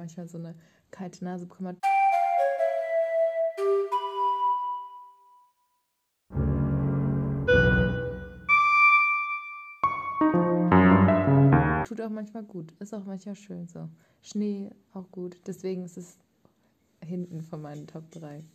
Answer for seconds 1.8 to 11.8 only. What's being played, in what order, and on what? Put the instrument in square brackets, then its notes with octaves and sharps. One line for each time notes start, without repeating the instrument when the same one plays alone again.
[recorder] G5
F5
C#5
E5
G4
B5
[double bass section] F#1 D2
[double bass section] F#1 B1 E2 [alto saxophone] B4
[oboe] D6
[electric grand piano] C#6
D#4
F3
F#2
G2
E5
C#3
D#2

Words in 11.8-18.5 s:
Tut auch manchmal gut. Ist auch manchmal schön so. Schnee auch gut. Deswegen ist es hinten von meinen Top 3.